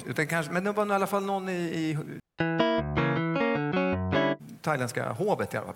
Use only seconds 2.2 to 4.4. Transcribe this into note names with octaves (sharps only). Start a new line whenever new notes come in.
E3
A#3 E4
D2
C#3 E3 A#3 C#4
E3
A#3 C#4
D3
F#3 C#4
F#2
D3 G3 C#4 E4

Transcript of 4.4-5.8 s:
thailändska hovet i alla fall.